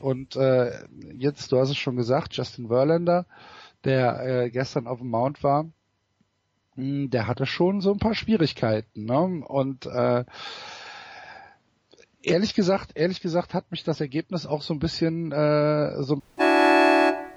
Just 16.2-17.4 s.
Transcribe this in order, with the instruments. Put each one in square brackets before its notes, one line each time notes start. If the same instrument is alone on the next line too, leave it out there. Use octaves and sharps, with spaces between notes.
[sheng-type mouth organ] D4 E4 F#4 G#5 A5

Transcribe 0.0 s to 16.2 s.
Und äh, jetzt, du hast es schon gesagt, Justin Verlander, der äh, gestern auf dem Mount war, mh, der hatte schon so ein paar Schwierigkeiten. Ne? Und äh, ehrlich gesagt, ehrlich gesagt hat mich das Ergebnis auch so ein bisschen, äh, so ein